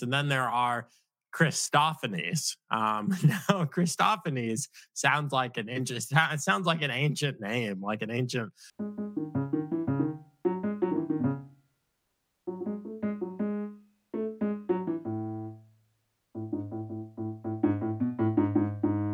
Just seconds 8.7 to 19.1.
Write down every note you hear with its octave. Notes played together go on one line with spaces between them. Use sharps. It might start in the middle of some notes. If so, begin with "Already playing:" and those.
G#3
G#3
D#3
C#3
D#3
E3
C#3
D#3
F#3
G#3
F#3
D#3
E3
D#3
B2
C#3
F#3
F#3
G#3
A3
G#3
F#3
G#3
A3
G#3
F#3
E3
A2
A2
G#2
A2
A2
A2
A2
G#2
A2
B2
A2
G#2
G#2
G#2